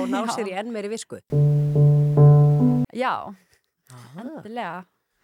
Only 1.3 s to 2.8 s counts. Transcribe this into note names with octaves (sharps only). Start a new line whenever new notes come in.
D3
D3
D3
B3